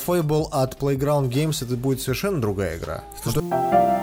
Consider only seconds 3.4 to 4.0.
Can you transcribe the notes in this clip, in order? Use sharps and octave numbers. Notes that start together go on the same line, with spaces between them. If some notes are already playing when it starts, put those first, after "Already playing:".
Already playing: F3
C3 E5 G5
C2 D5 F5